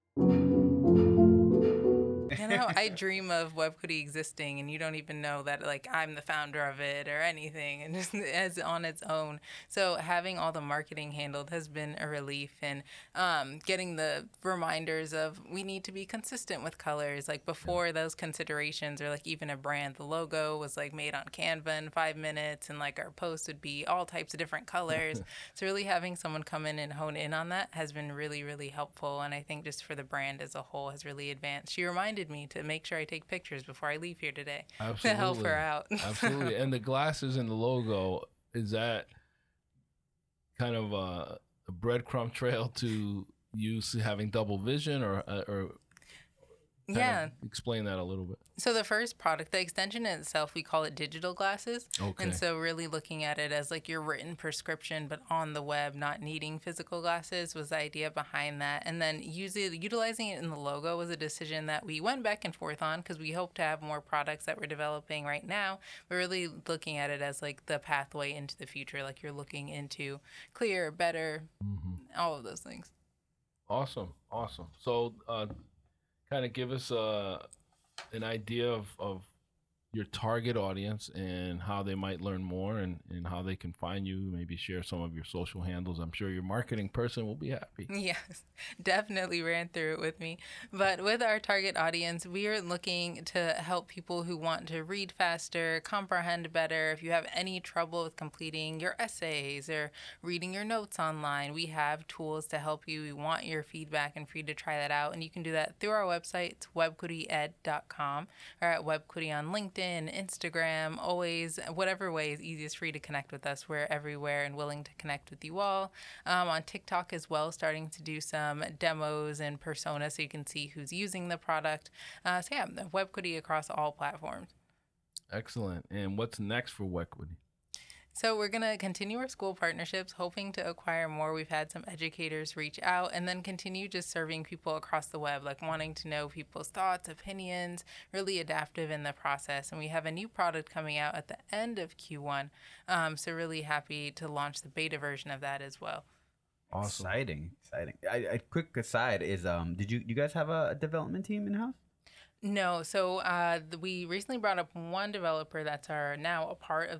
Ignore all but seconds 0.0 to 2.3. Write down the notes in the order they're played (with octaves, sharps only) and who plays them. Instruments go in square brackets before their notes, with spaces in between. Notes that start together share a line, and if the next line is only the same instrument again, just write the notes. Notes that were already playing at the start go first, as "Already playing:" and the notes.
[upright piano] C#3 F#3 B3
C#3 F#3 B3
A2 F3 A3 F4
A2 F3 A3 F4
B3 F#4 A4
B3 F#4 A4